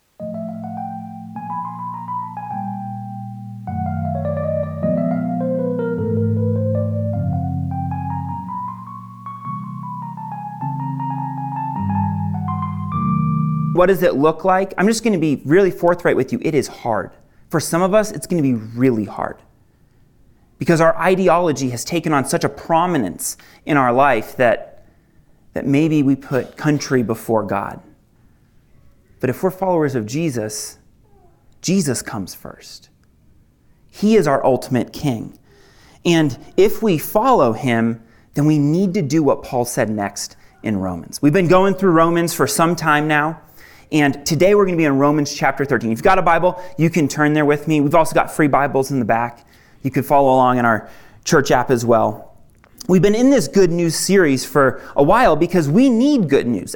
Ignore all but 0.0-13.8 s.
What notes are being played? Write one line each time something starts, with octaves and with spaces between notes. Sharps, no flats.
A2 F3 A3 D#5
E5
F5
F#5
G5
A#2 F3 A#3 G#5
B5
C6
B5
A#5
B5
A5
G#5
A#2 G3 A#3 G5
F#2 D#3 F#3 A3 F#5
F5
E5
C#5
D5
D5
D#5
D5
A#2 F3 G#3 B3 D#5
E5
F5
C5
B4
A#4
G#2 E3 A3 A4
A#4
B4
C5
D5
F#2 C#3 F3 G#3 C4 F5
F#5
G5
G#5
A#5
A#2 F#3 A#3 A#5
B5
C6
C#6
C#6
C3 E3 G3 A#3 C#6
C6
B5
A#5
A5
G#5
C#3 E3 G#3 C4 A5
A#5
A#5
G#5
A5
G#5
A#5
A5
G2 D#3 G3 A#5
G#5
A5
F#5
C6
C6
F2 C3 D#3 F#3 A3 D6